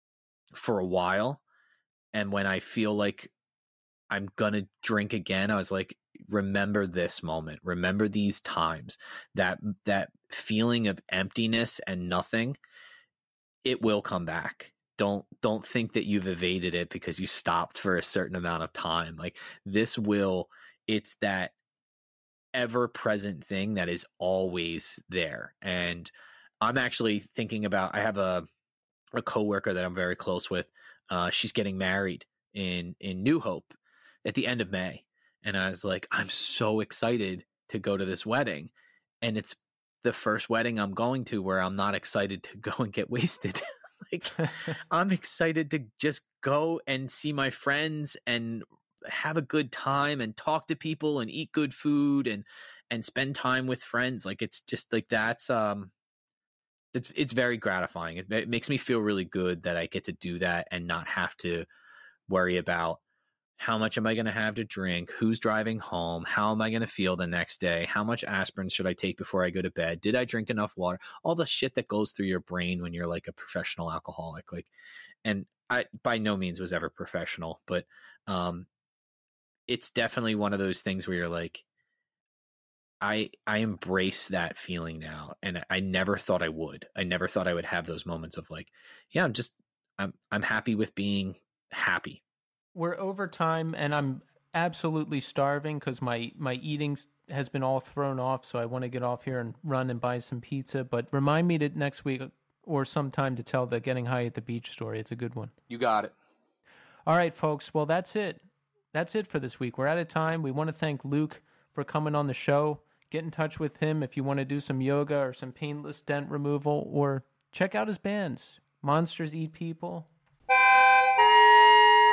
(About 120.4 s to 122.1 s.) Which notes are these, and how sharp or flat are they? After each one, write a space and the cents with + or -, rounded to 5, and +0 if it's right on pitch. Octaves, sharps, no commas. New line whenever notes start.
C5 -40 G5 +0
G#4 +40 A#5 +30